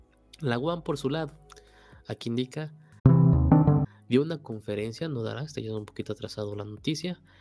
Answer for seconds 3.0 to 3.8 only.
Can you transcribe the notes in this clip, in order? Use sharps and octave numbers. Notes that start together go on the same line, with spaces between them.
C3 E3
D#2
D#3 C4 D4
G2 D3